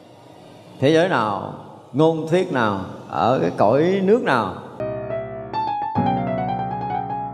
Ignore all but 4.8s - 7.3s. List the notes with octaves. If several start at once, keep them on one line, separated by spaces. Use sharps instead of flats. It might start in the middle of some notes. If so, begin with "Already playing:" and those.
Already playing: C2 A#2 G3 D#5
E5
A5
G#5
A5
C#2 B2 F#3 G#5
G5
F5
E5
F#5
G5
G5
G#5
G#5
F#5
G5
G#5